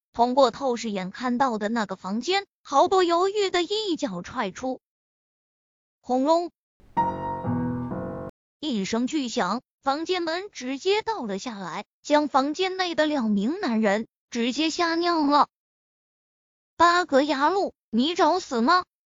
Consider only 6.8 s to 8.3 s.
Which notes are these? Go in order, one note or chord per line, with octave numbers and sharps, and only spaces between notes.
F#1 A#5
E2 B2
F#1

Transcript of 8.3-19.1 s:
一声巨响，房间门直接倒了下来，将房间内的两名男人直接吓尿了。八格牙路，你找死吗？